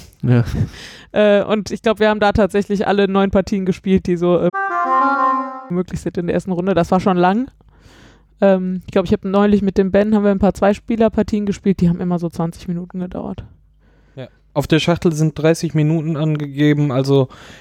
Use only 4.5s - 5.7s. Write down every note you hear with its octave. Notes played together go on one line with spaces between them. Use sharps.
G4
F4
C4
C#4
C4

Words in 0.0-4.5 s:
Ja. Äh, und ich glaube, wir haben da tatsächlich alle neun Partien gespielt, die so äh,